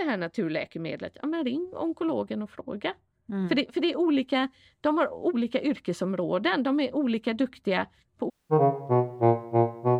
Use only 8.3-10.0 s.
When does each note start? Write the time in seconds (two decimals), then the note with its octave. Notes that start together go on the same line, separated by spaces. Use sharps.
8.51 D#3
8.59 C#3
8.90 B2
9.21 A#2
9.53 A#2
9.85 B2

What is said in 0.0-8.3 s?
här naturläkemedlet? Ja, men ring onkologen och fråga. Mm. För, det, för det är olika, de har olika yrkesområden, de är olika duktiga på